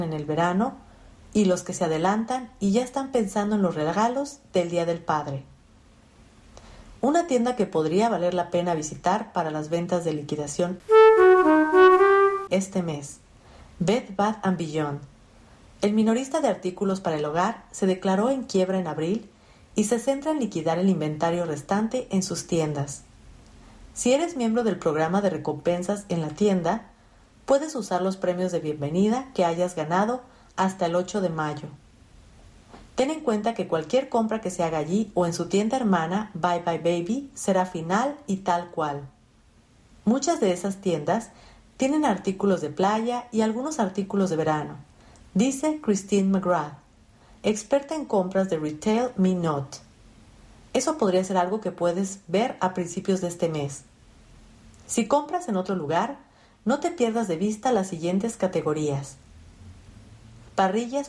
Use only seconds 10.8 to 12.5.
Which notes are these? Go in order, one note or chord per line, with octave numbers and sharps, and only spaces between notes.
A4
F#4
F#4
D#4
F#4
F#4
G4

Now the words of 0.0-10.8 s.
en el verano y los que se adelantan y ya están pensando en los regalos del Día del Padre. Una tienda que podría valer la pena visitar para las ventas de liquidación